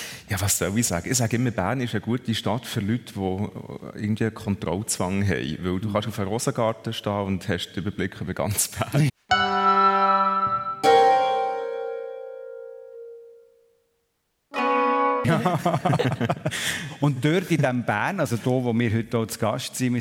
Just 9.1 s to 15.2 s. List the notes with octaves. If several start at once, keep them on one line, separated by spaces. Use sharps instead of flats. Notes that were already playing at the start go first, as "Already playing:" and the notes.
G3 F#5 E6
A#4 C5 C#5 G5
B3 C#4 B4 D#5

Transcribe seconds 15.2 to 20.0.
Ja. und dort in diesem Bern, also da, wo wir heute hier zu Gast sind, wir